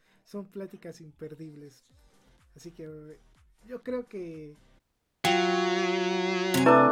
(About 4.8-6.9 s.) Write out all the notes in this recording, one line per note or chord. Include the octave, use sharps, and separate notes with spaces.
F#3 F4 G5
C3 G#5
A3 D4 E4 B4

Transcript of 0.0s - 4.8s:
Son pláticas imperdibles. Así que yo creo que